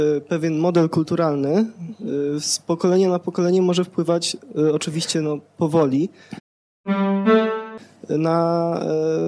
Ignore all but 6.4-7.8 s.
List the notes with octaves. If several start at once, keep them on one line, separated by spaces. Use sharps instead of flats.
G3
A3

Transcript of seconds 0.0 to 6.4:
y, pewien model kulturalny y, z pokolenia na pokolenie może wpływać, oczywiście no, powoli,